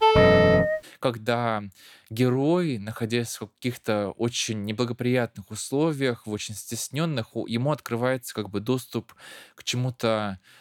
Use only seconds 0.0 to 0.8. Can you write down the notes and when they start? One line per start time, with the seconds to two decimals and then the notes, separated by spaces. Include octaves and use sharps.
0.01 A4 A5
0.15 E1 F#2 E3 D#5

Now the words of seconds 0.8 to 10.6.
когда герой, находясь в каких-то очень неблагоприятных условиях, в очень стесненных, ему открывается как бы доступ к чему-то